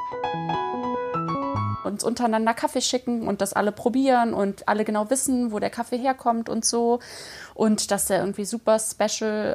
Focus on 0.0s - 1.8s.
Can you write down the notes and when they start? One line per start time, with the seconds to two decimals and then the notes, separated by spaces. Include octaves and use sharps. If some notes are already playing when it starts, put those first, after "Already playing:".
Already playing: B5
0.12 B4 B5
0.24 G#5
0.34 E3
0.49 G#5
0.53 F#4 B5
0.73 B3
0.83 B5
0.94 B4
1.14 E3 E6
1.28 C#6
1.35 C#4
1.42 B5
1.54 G#2 C#6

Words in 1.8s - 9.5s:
uns untereinander Kaffee schicken und das alle probieren und alle genau wissen, wo der Kaffee herkommt und so und dass der irgendwie super special